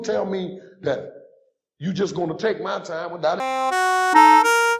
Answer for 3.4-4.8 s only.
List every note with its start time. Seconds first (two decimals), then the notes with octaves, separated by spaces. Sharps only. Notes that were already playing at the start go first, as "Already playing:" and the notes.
Already playing: C4
3.72 F#4
4.14 D#4 A4
4.43 A#4